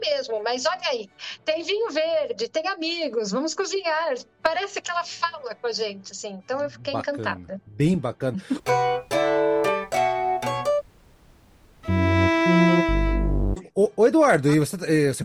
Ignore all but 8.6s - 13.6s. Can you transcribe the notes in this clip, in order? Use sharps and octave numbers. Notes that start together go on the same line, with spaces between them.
C3 F#4 B4
D3 E4 A4
G3 A4
B2 F#4 E5
B2 C#5
D5
F#2 E4
F3
G1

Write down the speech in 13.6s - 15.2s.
ô, ô, Eduardo, você, eh, você